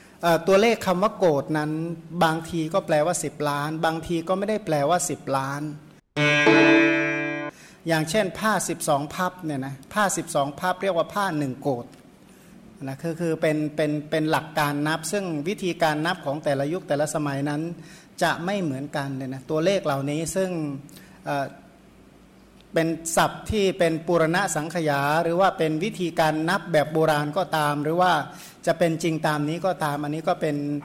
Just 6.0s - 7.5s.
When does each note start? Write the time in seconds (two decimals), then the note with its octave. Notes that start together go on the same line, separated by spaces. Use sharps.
6.17 D3
6.46 D3 E4 A4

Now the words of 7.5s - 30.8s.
อย่างเช่นผ้า 12 พับเนี่ยนะผ้า 12 พับเรียกว่าผ้าหนึ่งโกด นะคือคือเป็นเป็นเป็นหลักการนับ ซึ่งวิธีการนับของแต่ละยุคแต่ละสมัยนั้นจะไม่เหมือนกันเลยนะตัวเลขเหล่านี้ซึ่งเป็นศัพท์ที่เป็นปุรณะสังขยา หรือว่าเป็นวิธีการนับแบบโบราณก็ตาม หรือว่าจะเป็นจริงตามนี้ก็ตาม อันนี้ก็เป็น